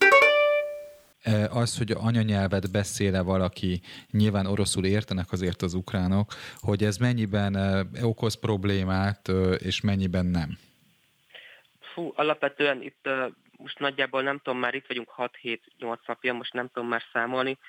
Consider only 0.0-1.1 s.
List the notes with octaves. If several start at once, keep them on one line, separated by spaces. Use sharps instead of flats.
G4
C#5
D5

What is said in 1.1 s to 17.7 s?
az, hogy anyanyelvet beszéle valaki, nyilván oroszul értenek azért az ukránok, hogy ez mennyiben okoz problémát, és mennyiben nem? Fú, alapvetően itt most nagyjából nem tudom, már itt vagyunk 6-7-8 napja, most nem tudom már számolni.